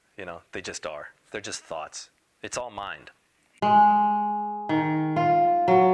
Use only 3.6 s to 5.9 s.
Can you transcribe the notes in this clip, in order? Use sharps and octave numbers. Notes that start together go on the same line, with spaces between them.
G#3
D#3
F4
F#3